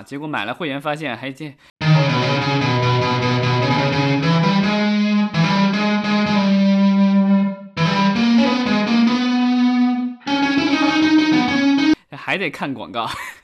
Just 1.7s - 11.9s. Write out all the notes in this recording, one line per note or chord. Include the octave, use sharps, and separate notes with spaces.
D#3
C#3
B2
C#3
C#3
B2
B2
B2
B2
B2
C#3
B2
C#3
C#3
E3
G3
G#3
E3
G3
G#3
G#3
G#3
G3
E3
G3
A#3
C#4
B3
G#3
A#3
B3
C#4
C#4
E4
C#4
D#4
C#4
D#4
D#4
D#4
B3
C#4
D#4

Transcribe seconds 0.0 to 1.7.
结果买了会员发现还这